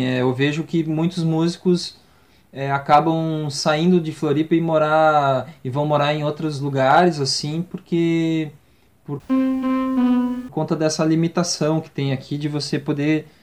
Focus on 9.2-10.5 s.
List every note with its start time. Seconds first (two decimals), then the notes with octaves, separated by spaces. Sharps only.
9.30 C4
9.64 C4
9.97 B3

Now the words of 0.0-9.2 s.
É, eu vejo que muitos músicos é, acabam saindo de Floripa e morar e vão morar em outros lugares assim, porque por